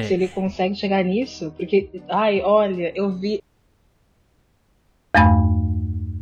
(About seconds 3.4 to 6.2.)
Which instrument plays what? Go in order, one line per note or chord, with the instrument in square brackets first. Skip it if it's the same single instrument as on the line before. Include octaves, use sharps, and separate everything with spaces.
[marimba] E2 G2 A3 F5 B5